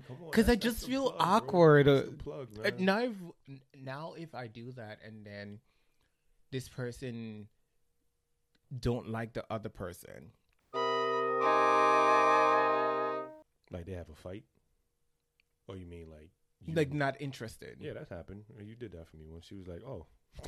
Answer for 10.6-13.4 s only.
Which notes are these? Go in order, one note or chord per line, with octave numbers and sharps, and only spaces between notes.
C3 A#4 B5 D#6
D#4 G#5 C6 D6